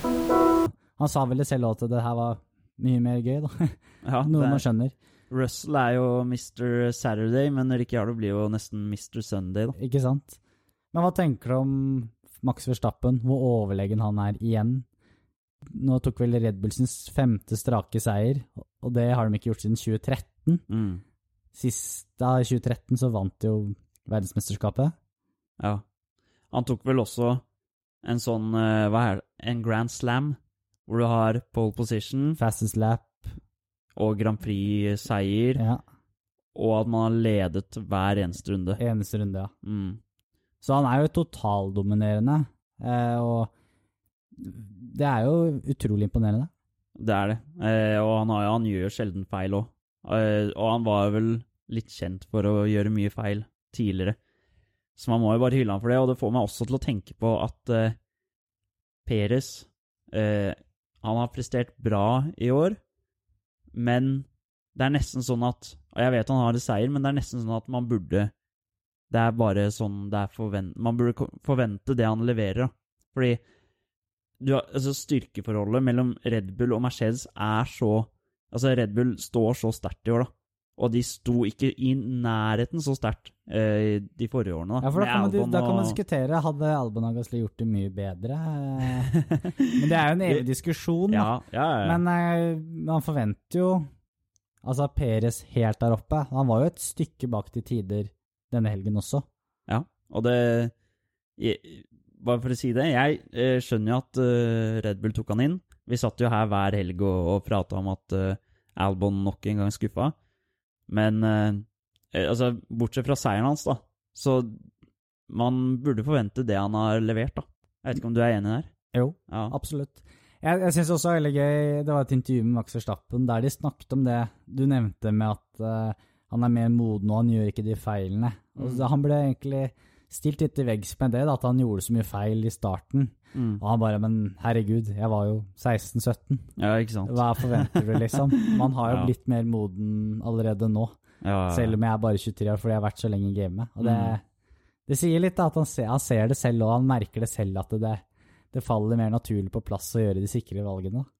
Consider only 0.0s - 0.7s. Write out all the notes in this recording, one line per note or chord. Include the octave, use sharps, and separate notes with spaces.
B3 E4
E4 F#4 B4